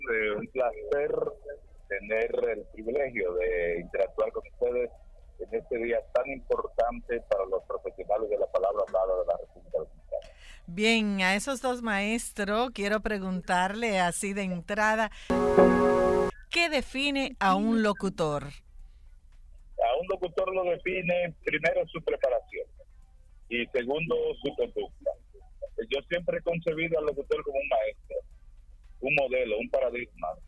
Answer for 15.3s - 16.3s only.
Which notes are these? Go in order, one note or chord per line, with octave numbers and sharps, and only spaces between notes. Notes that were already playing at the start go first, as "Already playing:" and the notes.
Already playing: F#3 B3 G#4 C#5
F#3 B3 G#4 C#5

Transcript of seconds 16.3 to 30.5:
¿qué define a un locutor? A un locutor lo define primero su preparación y segundo su conducta. Yo siempre he concebido al locutor como un maestro, un modelo, un paradigma,